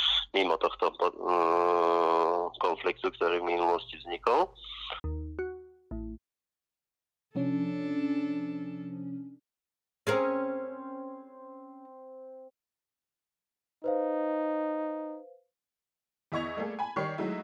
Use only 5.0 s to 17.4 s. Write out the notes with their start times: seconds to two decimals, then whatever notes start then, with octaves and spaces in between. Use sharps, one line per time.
5.04 D#2
5.39 F#4
5.91 A1
7.35 C3 F3 C#4 D4 A4
10.07 C4 C#4 G#4 A#4 C5
13.84 D#4 B4 C5 F5
16.32 E2 E4 D#5 C#6 G#6 F7
16.57 G3 A3 A#3 G#4 A4
16.79 G#5 A5 B5
16.96 D#3 G3 G4 C#5 C#6 C7
17.18 F#3 G#3 A3 D#4 E4